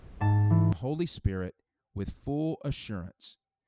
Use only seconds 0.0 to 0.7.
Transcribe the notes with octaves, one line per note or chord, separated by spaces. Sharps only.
G#2 A5
E3